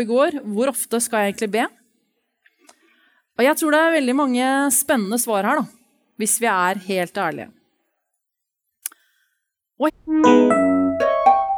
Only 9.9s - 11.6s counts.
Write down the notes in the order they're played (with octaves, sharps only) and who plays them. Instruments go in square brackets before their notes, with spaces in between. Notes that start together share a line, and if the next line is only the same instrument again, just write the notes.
[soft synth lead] D#4
[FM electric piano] G#3 B3 B4 [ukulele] E4
[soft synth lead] F#2 [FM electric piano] E5
[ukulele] C#5 D#5 [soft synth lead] C#6
[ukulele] G5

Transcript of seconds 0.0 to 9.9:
i går. Hvor ofte skal jeg egentlig be? Og jeg tror det er veldig mange spennende svar her, da hvis vi er helt ærlige. Og